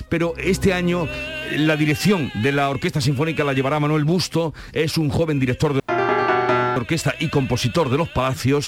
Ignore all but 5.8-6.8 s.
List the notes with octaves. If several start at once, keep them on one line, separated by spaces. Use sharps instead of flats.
B2 F4
G4
B2 G#4
G4
B2 F#4
B2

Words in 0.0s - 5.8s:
Pero este año la dirección de la Orquesta Sinfónica la llevará Manuel Busto, es un joven director de